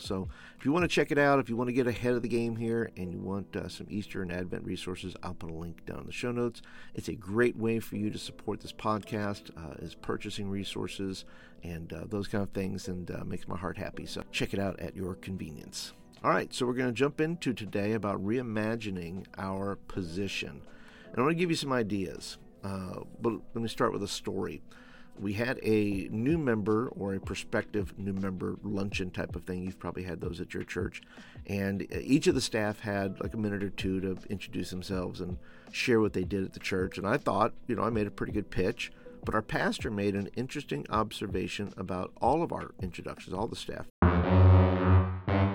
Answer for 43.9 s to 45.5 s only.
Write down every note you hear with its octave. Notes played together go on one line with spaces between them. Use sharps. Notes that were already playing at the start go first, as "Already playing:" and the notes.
F2
F#2
G2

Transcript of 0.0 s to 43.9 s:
So if you want to check it out, if you want to get ahead of the game here and you want uh, some Easter and Advent resources, I'll put a link down in the show notes. It's a great way for you to support this podcast, uh, is purchasing resources and uh, those kind of things, and uh, makes my heart happy. So check it out at your convenience. All right, so we're going to jump into today about reimagining our position. And I want to give you some ideas, uh, but let me start with a story. We had a new member or a prospective new member luncheon type of thing. You've probably had those at your church. And uh, each of the staff had like a minute or two to introduce themselves and share what they did at the church. And I thought, you know, I made a pretty good pitch. But our pastor made an interesting observation about all of our introductions, all the staff